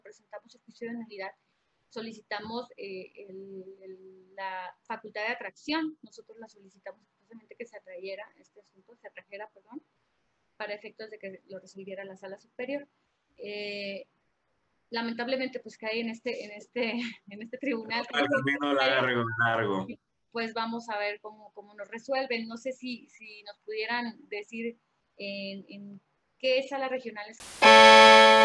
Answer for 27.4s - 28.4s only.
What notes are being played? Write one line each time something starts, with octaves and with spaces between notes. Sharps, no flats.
A3 C#5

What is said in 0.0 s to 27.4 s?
presentamos el juicio de nulidad solicitamos eh, la facultad de atracción, nosotros la solicitamos precisamente que se atrayera este asunto, se atrajera, perdón, para efectos de que lo resolviera la sala superior. Eh, lamentablemente pues cae en este, en este, en este tribunal. largo, largo pues vamos a ver cómo, cómo nos resuelven. No sé si, si nos pudieran decir en, en qué salas regionales